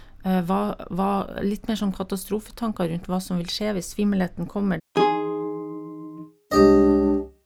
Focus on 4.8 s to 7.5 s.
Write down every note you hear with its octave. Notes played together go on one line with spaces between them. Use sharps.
E3 D#4 G#4 C6
C2 G#3 D4 G4 C#5 D#5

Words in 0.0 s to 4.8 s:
eh, var, var, litt mer sånn katastrofetanker rundt hva som vil skje hvis svimmelheten kommer.